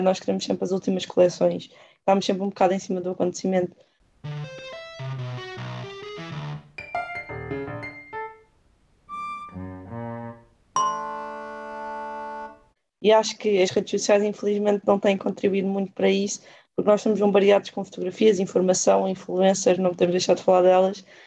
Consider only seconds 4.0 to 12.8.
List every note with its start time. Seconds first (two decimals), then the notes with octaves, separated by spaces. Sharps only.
4.24 D3
4.44 C5
4.59 C5
4.73 E5
4.99 C3
5.18 B2
5.38 F#4
5.58 B1
5.84 G4
6.03 G#4
6.17 E3
6.32 D2
6.78 D7
6.95 F5
7.15 C7
7.29 D#1
7.51 C#3
7.67 A#1
7.83 C7
8.13 A4
9.10 D6
9.52 F#2
9.88 A#2
10.76 A3 D4 C6